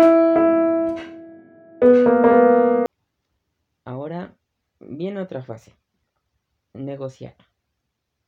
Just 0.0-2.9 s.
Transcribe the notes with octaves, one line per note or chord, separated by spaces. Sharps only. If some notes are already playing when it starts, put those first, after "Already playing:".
Already playing: E4
E4
B3
A#3
A#3
B3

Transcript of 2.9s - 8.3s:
Ahora viene otra fase, negociar.